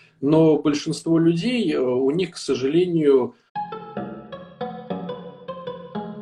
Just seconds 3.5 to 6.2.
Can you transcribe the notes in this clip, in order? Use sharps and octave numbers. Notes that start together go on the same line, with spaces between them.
G#5
A4
C2
C#5
B3
F#2
B4
C5
B4
G#3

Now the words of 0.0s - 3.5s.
Но большинство людей, э, у них, к сожалению,